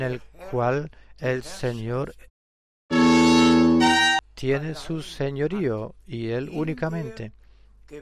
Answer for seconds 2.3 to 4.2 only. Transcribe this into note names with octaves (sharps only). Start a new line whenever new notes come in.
E2 A4 C#5
G5 A#5